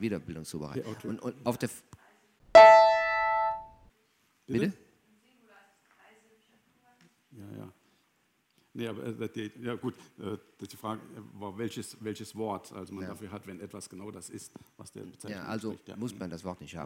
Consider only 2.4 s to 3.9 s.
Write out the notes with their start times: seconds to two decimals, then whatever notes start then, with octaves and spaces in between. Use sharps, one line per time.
2.55 E5 A5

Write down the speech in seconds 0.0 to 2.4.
Wiederbildungszubereitung. Ja. Und, und auf der. F-